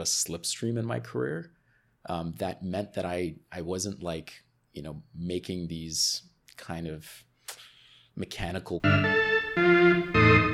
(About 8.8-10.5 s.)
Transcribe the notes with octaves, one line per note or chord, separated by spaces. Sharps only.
G2 D3 D4 E5 F6
A4 A5
F3 F4
E2 A2 D#4 A4 C6 D#6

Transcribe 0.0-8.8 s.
slipstream in my career um, that meant that I, I wasn't like, you know, making these kind of mechanical